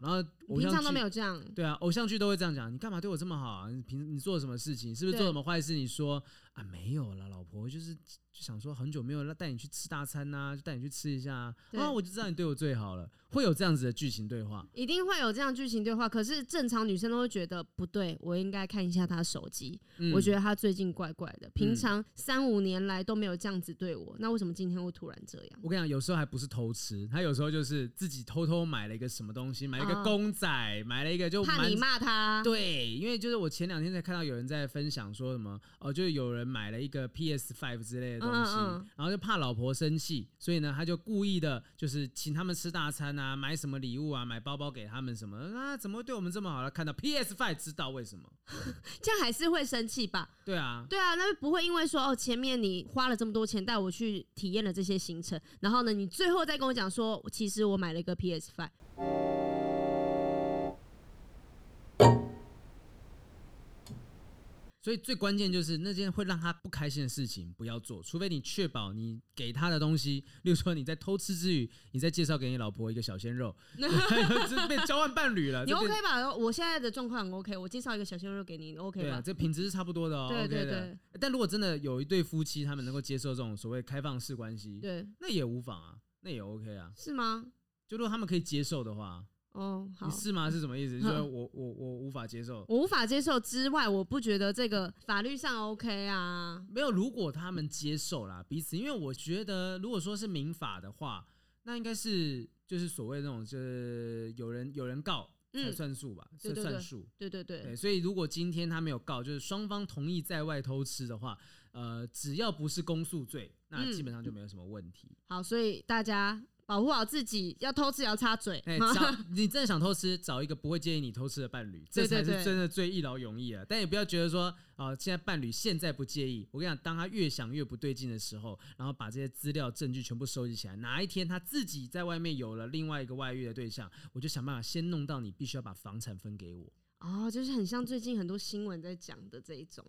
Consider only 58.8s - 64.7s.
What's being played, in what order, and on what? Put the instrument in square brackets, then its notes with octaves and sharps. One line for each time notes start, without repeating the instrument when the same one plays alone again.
[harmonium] D#3 F#3 C#4 G4 F5 A5
[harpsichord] A#1 F2 G5 A#5